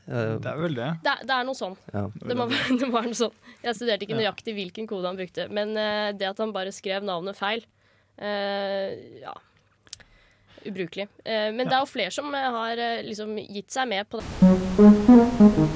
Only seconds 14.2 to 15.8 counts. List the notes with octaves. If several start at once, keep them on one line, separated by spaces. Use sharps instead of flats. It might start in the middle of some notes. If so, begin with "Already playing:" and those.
F#3
G#3
B3
A#3
G#3
D#3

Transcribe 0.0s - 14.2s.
Det er vel det. Det, er- det er noe sånn. Ja. Det, må, det må være noe sånn. Jeg studerte ikke nøyaktig hvilken kode han brukte, men eh, det at han bare skrev navnet feil uh, Ja. Ubrukelig. Eh, men det er jo flere som eh, har eh, liksom gitt seg med på